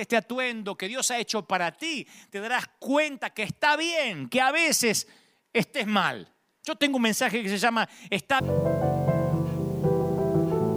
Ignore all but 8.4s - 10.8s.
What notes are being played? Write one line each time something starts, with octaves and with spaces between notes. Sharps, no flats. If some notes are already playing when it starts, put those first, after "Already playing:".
Already playing: F#1
B4 D5
E3
C5 E5
F#1 D5 F#5
E3 C5 E5
E3
G3
E3 G4 B4
E4 G4
G3
E4 G4
E3 E4 G4
G4
F#4 A4
A2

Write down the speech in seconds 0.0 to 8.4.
este atuendo que Dios ha hecho para ti, te darás cuenta que está bien, que a veces estés mal. Yo tengo un mensaje que se llama, está